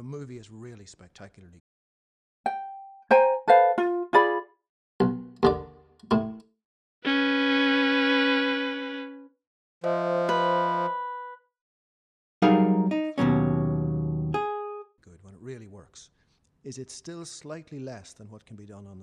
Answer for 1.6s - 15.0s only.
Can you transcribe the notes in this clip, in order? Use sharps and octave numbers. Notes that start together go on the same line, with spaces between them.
G5
C5 G5 G#5 A#5
A4 B4 C5 F5
F4
F4 G#4 D5 B5
B1
D#2 D3 D5
A2 E4
C#4 B4
F3 C5 D#5 E5
B4
F#3 G3 D#4 G#4 A#4 F5
D#4
D#2 B2 F#3 C#4
G#4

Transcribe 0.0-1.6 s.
movie is really spectacularly